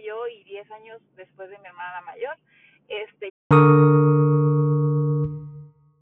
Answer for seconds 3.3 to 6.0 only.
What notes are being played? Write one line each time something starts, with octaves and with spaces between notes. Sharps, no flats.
D3 A#4 C#6 D#6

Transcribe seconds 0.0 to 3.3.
yo y diez años después de mi hermana mayor, este